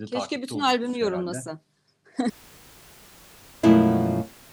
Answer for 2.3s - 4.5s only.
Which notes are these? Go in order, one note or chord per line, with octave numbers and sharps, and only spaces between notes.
F#2 B2 F3 G#3 A3 E4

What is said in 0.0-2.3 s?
de Keşke bütün albümü yorumlasa.